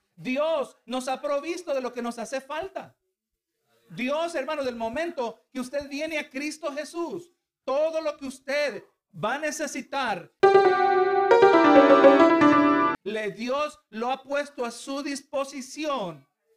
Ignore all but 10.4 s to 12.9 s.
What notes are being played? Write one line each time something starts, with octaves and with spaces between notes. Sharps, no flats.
G4
G4
F#4
A#4
G4
E4
D4
C#4
C#4
C#4
E4
E4
D4
D4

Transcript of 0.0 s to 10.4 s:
Dios nos ha provisto de lo que nos hace falta. Dios, hermano, del momento que usted viene a Cristo Jesús, todo lo que usted va a necesitar,